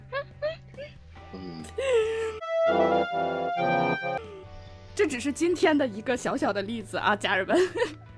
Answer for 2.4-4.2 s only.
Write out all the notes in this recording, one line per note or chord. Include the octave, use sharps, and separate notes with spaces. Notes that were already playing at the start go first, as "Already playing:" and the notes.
Already playing: E5
F2 E3 G3 F5
E5
F5
F2 E3 G3
E2 C#3 F3 G5
C#3 F3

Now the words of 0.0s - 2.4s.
嗯，